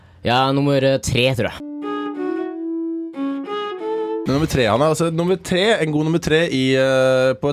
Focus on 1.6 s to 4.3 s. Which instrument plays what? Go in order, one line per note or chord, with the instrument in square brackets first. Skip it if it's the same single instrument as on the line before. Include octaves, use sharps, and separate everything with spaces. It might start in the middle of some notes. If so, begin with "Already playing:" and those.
Already playing: [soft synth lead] D4
[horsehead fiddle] G#4
[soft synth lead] D4 [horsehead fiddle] F#4
[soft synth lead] E4
E4
[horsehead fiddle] C#4
G#4
[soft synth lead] F#4
[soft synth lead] E4 [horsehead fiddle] A4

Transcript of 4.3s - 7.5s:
Er nummer tre, han er altså nummer tre, en god nummer tre i, uh, på